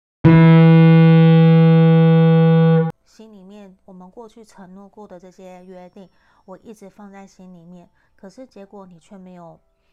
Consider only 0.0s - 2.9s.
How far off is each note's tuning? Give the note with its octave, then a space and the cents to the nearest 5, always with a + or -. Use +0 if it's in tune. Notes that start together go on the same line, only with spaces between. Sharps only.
E3 -15